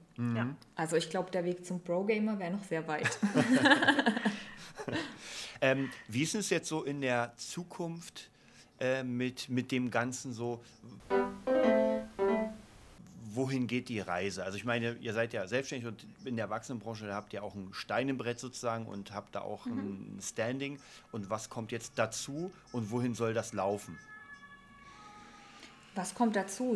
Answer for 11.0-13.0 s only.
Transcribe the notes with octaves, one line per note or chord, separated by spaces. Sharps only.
G3 B3
C4
D#4
A3 C4
G3
A3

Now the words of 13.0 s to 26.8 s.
wohin geht die Reise? Also ich meine, ihr seid ja selbstständig und in der Erwachsenenbranche, da habt ihr auch ein Stein im Brett sozusagen und habt da auch mhm. ein Standing. Und was kommt jetzt dazu und wohin soll das laufen? Was kommt dazu?